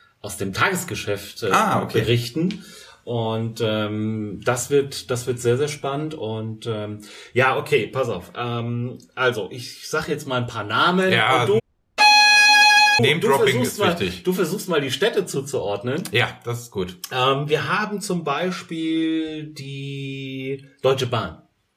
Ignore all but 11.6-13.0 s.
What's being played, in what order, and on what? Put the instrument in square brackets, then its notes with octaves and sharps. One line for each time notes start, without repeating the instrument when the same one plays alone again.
[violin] G#5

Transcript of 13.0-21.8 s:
Name-Dropping versuchst ist mal wichtig. du versuchst mal die Städte zuzuordnen Ja, das ist gut. ähm, wir haben zum Beispiel die Deutsche Bahn